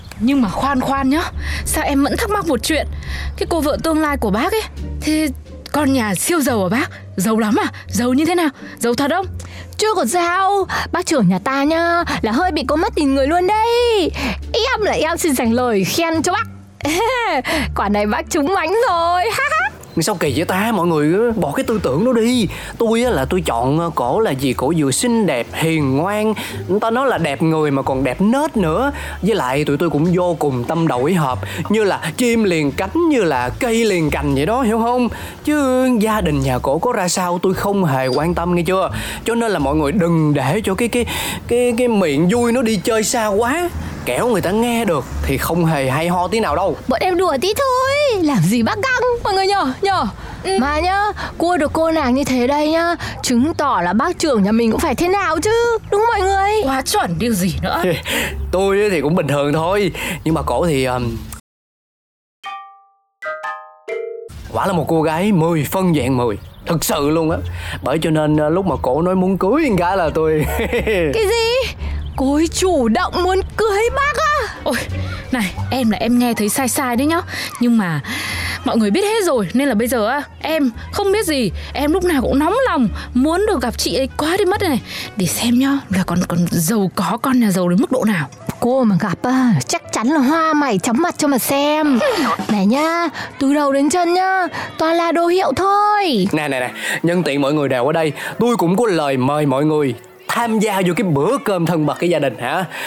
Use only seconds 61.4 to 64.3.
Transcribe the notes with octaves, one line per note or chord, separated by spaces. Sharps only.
G5 D6 A#6 C#7 D#7 G7
D#5 D#6 F6 G6 B6
G5 A5 C6 D#6 G#6 A6
G4 A4 A#4 E5 C7 D7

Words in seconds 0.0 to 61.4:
Nhưng mà khoan khoan nhá Sao em vẫn thắc mắc một chuyện? Cái cô vợ tương lai của bác ấy Thì con nhà siêu giàu ở bác? Giàu lắm à? Giàu như thế nào? Giàu thật không? Chưa có sao. Bác trưởng nhà ta nhá, Là hơi bị có mắt nhìn người luôn đây Em là em xin dành lời khen cho bác. Quả này bác trúng mánh rồi. ha ha Sao kỳ vậy ta? Mọi người ờ, bỏ cái tư tưởng đó đi. Tôi, á, là tôi chọn ờ, cổ là gì? Cổ vừa xinh đẹp, hiền ngoan. Người ta nói là đẹp người mà còn đẹp nết nữa. Với lại tụi tôi cũng vô cùng tâm đầu ý hợp, Như là chim liền cánh, như là cây liền cành vậy đó, hiểu không? Chứ gia đình nhà cổ có ra sao tôi không hề quan tâm, nghe chưa? Cho nên là mọi người đừng để cho cái cái cái cái miệng vui nó đi chơi xa quá. Kẻo người ta nghe được thì không hề hay ho tí nào đâu. Bọn em đùa tí thôi. Làm gì bác căng Mọi người nhờ nhờ. Mà nhá Cua được cô nàng như thế đây nhá Chứng tỏ là bác trưởng nhà mình cũng phải thế nào chứ Đúng không mọi người? Quá chuẩn điều gì nữa? Tôi thì cũng bình thường thôi. Nhưng mà cổ thì um,